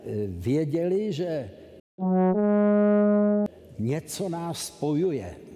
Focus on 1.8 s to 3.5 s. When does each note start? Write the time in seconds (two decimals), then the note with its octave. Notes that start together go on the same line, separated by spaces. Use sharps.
2.00 F#3
2.34 G#3